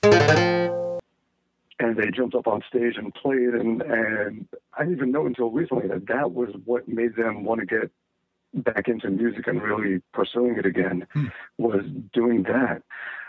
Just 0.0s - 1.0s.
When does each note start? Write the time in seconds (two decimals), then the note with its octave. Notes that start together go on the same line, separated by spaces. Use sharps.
0.03 G#3
0.12 F3
0.20 D3
0.28 D#3
0.36 F3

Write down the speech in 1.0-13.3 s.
and they jumped up on stage and played, and and I didn't even know until recently that that was what made them want to get back into music and really pursuing it again hmm. was doing that.